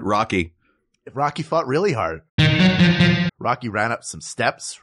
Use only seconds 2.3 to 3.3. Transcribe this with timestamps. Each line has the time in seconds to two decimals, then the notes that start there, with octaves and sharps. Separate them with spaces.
2.39 D#3
2.60 F#3
2.80 F3
3.00 F3